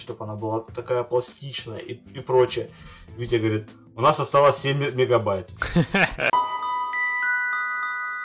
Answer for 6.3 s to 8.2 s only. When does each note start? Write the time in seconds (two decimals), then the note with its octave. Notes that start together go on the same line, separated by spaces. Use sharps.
6.33 B5 D#6
6.63 D#6
6.93 B6
7.23 F#6
7.53 D#6
7.83 D#6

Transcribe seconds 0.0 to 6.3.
чтобы она была такая пластичная и, и прочее. Витя говорит, у нас осталось 7 мегабайт.